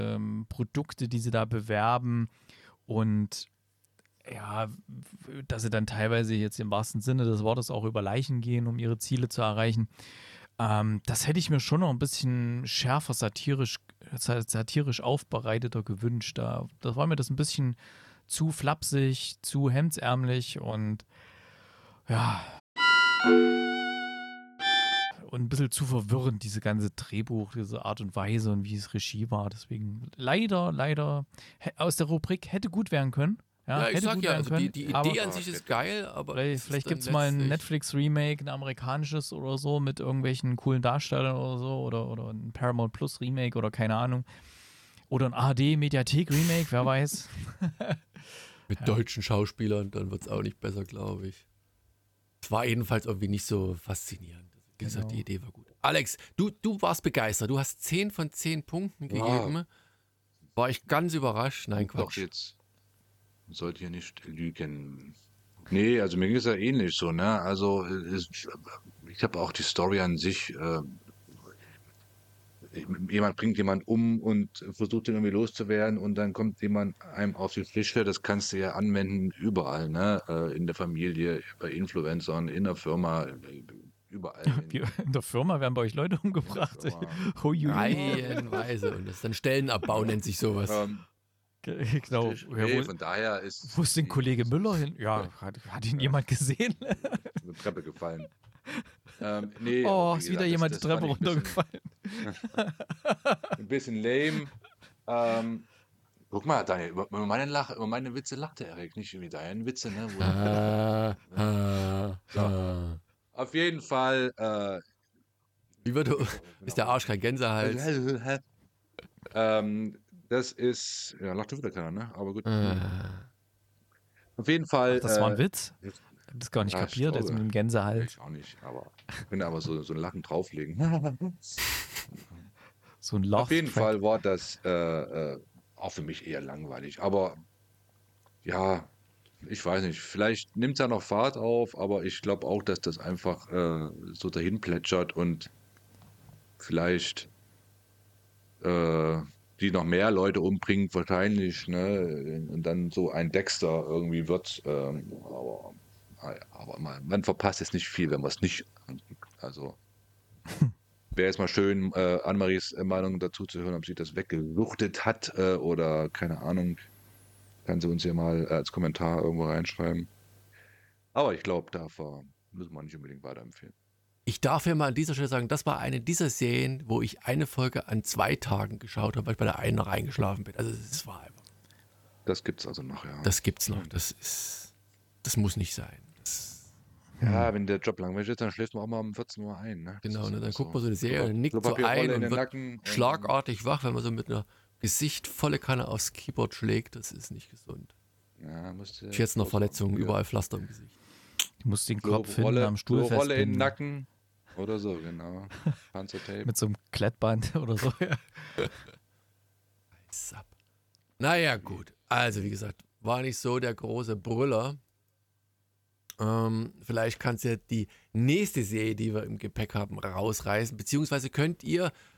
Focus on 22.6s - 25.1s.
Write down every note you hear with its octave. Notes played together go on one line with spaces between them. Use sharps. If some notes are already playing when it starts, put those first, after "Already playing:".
B5 F6
B3 F4 A4 F#5
G5 A6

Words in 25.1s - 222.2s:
und ein bisschen zu verwirrend, diese ganze Drehbuch, diese Art und Weise und wie es Regie war. Deswegen leider, leider aus der Rubrik hätte gut werden können. Ja, Ja, ich hätte sag gut ja, also können. die, die aber Idee an sich ist geil, aber vielleicht, vielleicht gibt es mal ein Netflix-Remake, ein amerikanisches oder so, mit irgendwelchen coolen Darstellern oder so, oder, oder ein Paramount Plus Remake oder keine Ahnung. Oder ein ARD-Mediathek-Remake, wer weiß. Mit deutschen Schauspielern, dann wird es auch nicht besser, glaube ich. Es war jedenfalls irgendwie nicht so faszinierend. Wie gesagt, Genau. die Idee war gut. Alex, du, du warst begeistert. Du hast 10 von 10 Punkten Ja. gegeben. War ich ganz überrascht. Nein, Doch Quatsch. Jetzt sollte hier nicht lügen. Nee, also mir ging es ja ähnlich so, ne? Also es, ich habe auch die Story an sich. Äh, jemand bringt jemand um und versucht ihn irgendwie loszuwerden und dann kommt jemand einem auf die Fische. Das kannst du ja anwenden überall, ne? Äh, in der Familie, bei Influencern, in der Firma, äh, überall. Wie- In der Firma werden bei euch Leute umgebracht. Reihenweise. Und das ist dann Stellenabbau, nennt sich sowas. Ähm, Genau. Ja, nee, wo, von daher ist wo ist denn Kollege Müller hin? Ja, hat, hat ihn jemand gesehen? eine Treppe gefallen. ähm, nee, Oh, ist wieder gesagt, jemand das- die Treppe runtergefallen. ein bisschen lame. Ähm, guck mal, Daniel, über, über, meine Lach, über meine Witze lacht der Erik, nicht wie deine Witze, ne? Wo, ah, ah. auf jeden Fall. Äh, Wie wird ist der Arsch kein Gänsehals? ähm, das ist. Ja, lacht wieder keiner, ne? Aber gut. Ah. Auf jeden Fall. Das war ein äh, Witz? Ich hab das gar nicht ja, kapiert, jetzt mit dem Gänsehals. Ich auch nicht, aber ich könnte aber so, so einen Lachen drauflegen. So ein Laugh Auf jeden Fall war das äh, äh, auch für mich eher langweilig. Aber ja, ich weiß nicht, vielleicht nimmt es ja noch Fahrt auf, aber ich glaube auch, dass das einfach äh, so dahin plätschert und vielleicht äh, die noch mehr Leute umbringt, wahrscheinlich, ne? Und dann so ein Dexter irgendwie wird. Ähm, aber naja, aber man, man verpasst jetzt nicht viel, wenn man es nicht anguckt. Also wäre jetzt mal schön, äh, Annemaries Meinung dazu zu hören, ob sie das weggesuchtet hat äh, oder keine Ahnung. Kann sie uns ja mal äh, als Kommentar irgendwo reinschreiben. Aber ich glaube, davor müssen wir nicht unbedingt weiterempfehlen. Ich darf ja mal an dieser Stelle sagen, das war eine dieser Serien, wo ich eine Folge an zwei Tagen geschaut habe, weil ich bei der einen noch eingeschlafen bin. Also es war einfach, Das gibt's also noch, ja. das gibt's noch. Das ist, das muss nicht sein. Das, ja, wenn der Job langweilig ist, dann schläft man auch mal um 14 Uhr ein. Ne? genau, ne, dann so. guckt man so eine Serie und nickt so ein in und wird Nacken und- schlagartig wach, wenn man so mit einer Gesicht volle Kanne aufs Keyboard schlägt. Das ist nicht gesund. Ja, musste, Ich jetzt noch Verletzungen, überall Pflaster im Gesicht. Du musst den Kopf hinten Rolle, am Stuhl Rolle in den festbinden. Nacken oder so, genau. Panzertape. Mit so einem Klettband oder so. Ja. Sub. Naja, gut. Also, wie gesagt, war nicht so der große Brüller. Ähm, vielleicht kannst du ja die nächste Serie, die wir im Gepäck haben, rausreißen. Beziehungsweise könnt ihr,